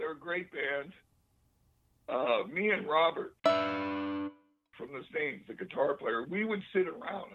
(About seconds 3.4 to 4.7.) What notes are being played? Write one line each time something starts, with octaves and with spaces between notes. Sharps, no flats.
D4 B4 E5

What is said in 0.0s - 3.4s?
they're a great band. Uh, me and Robert